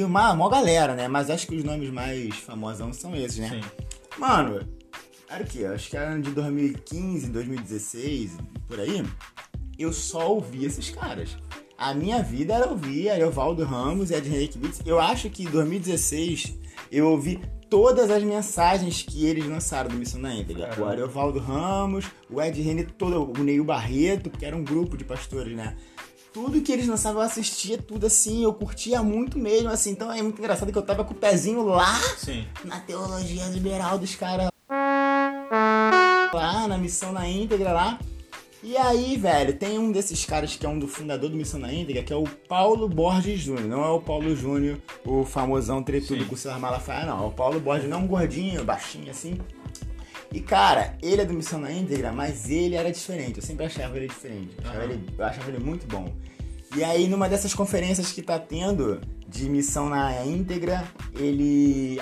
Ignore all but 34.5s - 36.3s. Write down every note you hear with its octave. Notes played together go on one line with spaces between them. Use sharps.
C#4
A3
F#4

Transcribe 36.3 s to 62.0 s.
lá, na missão na íntegra lá. E aí, velho, tem um desses caras que é um do fundador do Missão na Íntegra, que é o Paulo Borges Júnior. Não é o Paulo Júnior o famosão tretudo com o Silas Malafaia, não. O Paulo Borges não é um gordinho, baixinho assim. E cara, ele é do Missão na Íntegra, mas ele era diferente. Eu sempre achava ele diferente. Eu achava, Aham. ele, eu achava ele muito bom. E aí, numa dessas conferências que tá tendo de missão na íntegra, ele.